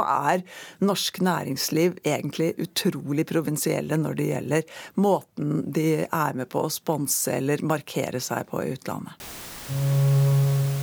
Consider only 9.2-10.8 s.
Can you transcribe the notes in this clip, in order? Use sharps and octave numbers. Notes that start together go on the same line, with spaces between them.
C#3